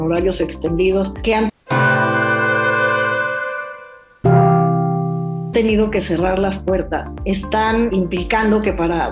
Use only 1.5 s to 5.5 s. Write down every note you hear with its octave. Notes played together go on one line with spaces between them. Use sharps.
A2 C3 B4 C5 D5 F#6
C3 E3 G4 F5